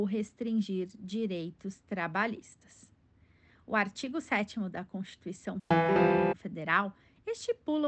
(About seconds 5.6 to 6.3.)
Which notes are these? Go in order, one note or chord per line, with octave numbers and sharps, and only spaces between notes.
E3
G3
F3